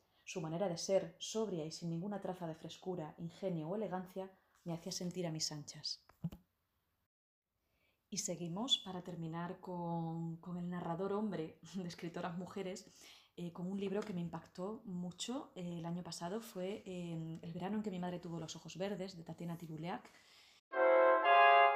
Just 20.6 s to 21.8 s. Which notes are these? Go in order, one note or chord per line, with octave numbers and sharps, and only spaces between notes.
C#4 E4 F#4 A4 C5
G4 G#4 C#5 F5 G#5 C6